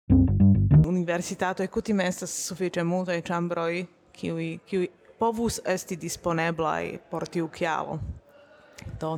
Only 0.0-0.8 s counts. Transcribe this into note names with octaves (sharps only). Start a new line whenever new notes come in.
C2 F#2 C4
G1
G2
G1
D2 A#2 D#3